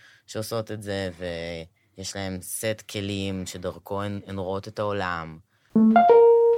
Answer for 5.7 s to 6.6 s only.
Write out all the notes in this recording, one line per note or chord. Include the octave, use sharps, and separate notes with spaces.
A3
F5
A#4